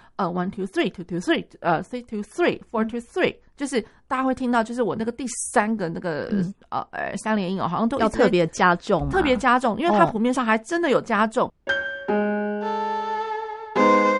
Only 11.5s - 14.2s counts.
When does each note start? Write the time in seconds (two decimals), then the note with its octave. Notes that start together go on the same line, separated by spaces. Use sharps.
11.67 C#5 G6
12.08 G#3
12.63 A4
13.75 G#3 B3 D#4 C5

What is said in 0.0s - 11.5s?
呃、uh,，one two three two two three，呃、uh,，three two three four two three，就是大家会听到，就是我那个第 三个那个、嗯、呃呃三连音哦，好像都要特别加重，特别加重，因为它谱面上还真的有加重。